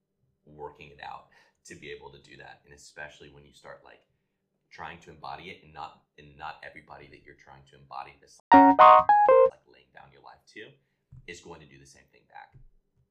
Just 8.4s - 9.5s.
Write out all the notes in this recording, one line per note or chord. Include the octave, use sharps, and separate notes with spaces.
C#4 F#5 A#5
D#5 F#5 A#5 C6 C#6 D#6
G#5
A#4 C5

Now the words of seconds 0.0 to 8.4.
working it out to be able to do that. And especially when you start like trying to embody it and not and not everybody that you're trying to embody this